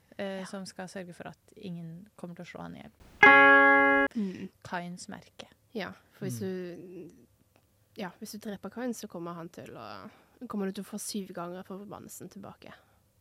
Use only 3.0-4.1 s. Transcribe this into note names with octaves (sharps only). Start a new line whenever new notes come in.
C#4 G#4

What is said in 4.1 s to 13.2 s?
Mm. Kains merke. Ja, for hvis du Ja, hvis du dreper Kain, så kommer han til å Kommer du til å få syv ganger forbannelsen tilbake.